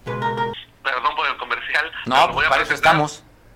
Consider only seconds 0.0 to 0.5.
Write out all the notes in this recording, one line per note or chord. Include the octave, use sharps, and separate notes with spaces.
C#2 B2 G#3 B4
A#4
A#4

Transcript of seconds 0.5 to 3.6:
perdón por el comercial. No, voy a para eso estamos.